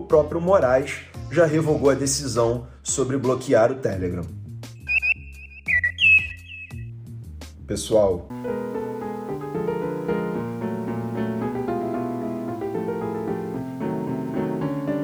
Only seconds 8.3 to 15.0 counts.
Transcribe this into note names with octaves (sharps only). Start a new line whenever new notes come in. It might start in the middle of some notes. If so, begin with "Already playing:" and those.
Already playing: B2
B4
G#3 A#4
B2 A4
G#3 G#4
D3 G4
G#4
F3 G#3 A4
A#4
D3 B4
F3 G#3 A#4
A#2
F#3 A3
A#2
F#3 A3
B2 G#4
G4
G#3 F4
E4
B2 F4
G#3 E4
A2 F4
G4
F3 A3 A4
A#4
A2 G#4
A4
F3 A3 G4
C3
D#3 F#3 A3
C3
D#3 F#3 A3
D3 C#4
G3 D4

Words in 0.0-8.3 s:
próprio Moraes já revogou a decisão sobre bloquear o Telegram. Pessoal,